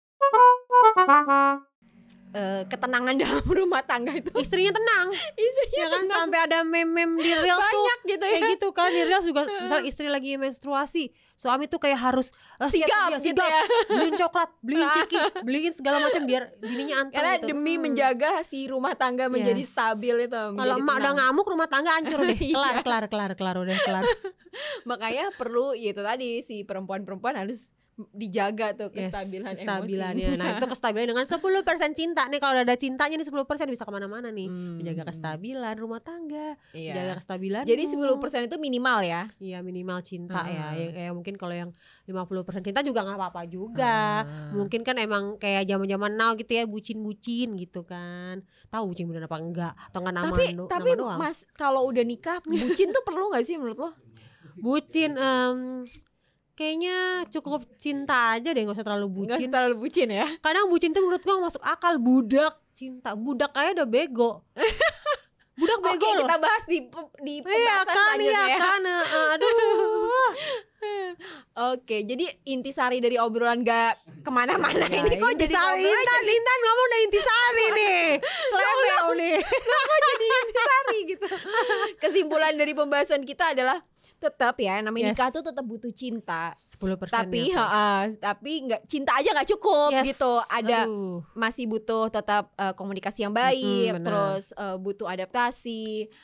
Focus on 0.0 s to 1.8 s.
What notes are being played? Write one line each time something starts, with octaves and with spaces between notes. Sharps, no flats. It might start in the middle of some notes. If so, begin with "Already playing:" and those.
C#5
A4
B4
B4
A4
F#4
C#4
D4
C#4